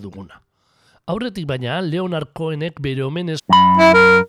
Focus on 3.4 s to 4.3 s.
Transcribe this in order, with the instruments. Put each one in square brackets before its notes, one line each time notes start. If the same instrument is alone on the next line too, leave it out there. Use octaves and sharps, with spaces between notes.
[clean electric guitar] F#2 B5
[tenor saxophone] E4
A#4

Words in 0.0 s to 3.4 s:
duguna. Aurretik baina Leonard Cohenek bere omenez